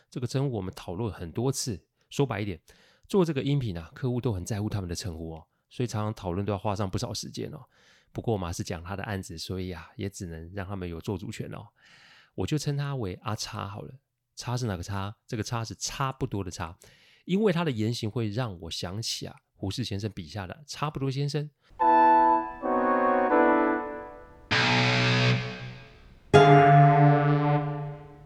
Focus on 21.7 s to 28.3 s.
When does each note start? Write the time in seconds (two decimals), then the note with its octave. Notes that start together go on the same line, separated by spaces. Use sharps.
21.81 B3 E4 B4 A5
22.63 B3 C4 D#4 F#4 C#5
23.30 B3 D4 E4 A4 B4
24.52 B1
26.34 D3 G#4 F5